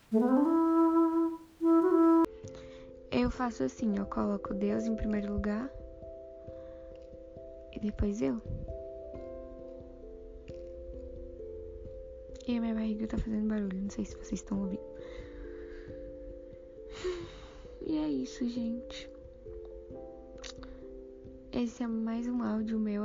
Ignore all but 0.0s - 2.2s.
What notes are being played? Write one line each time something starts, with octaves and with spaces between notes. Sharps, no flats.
A3
B3
C4
D4
E4
E4
F#4
E4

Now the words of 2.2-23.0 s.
Eu faço assim, eu coloco Deus em primeiro lugar e depois eu. E a minha barriga tá fazendo barulho, não sei se vocês estão ouvindo. E é isso, gente. Esse é mais um áudio meu.